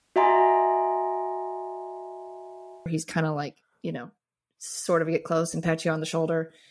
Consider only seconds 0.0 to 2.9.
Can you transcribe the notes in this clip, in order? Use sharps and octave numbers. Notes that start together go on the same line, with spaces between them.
F#4 D#5 E5 G#5 A#5 C6